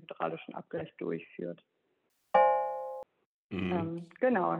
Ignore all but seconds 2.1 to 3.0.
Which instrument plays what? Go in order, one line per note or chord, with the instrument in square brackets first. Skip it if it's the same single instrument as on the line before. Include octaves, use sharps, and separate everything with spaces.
[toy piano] C5 D5 E5 G#5 C6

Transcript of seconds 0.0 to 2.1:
hydraulischen Abgleich durchführt.